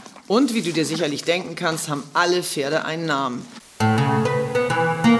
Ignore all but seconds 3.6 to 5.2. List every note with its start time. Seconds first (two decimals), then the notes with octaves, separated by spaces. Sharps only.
3.80 A2
3.98 C#3
4.25 B4
4.55 B3
4.70 E3
5.04 A#3